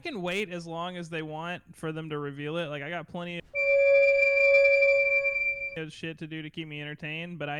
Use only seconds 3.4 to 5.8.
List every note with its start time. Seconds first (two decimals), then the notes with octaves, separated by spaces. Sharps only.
3.55 C#5 D7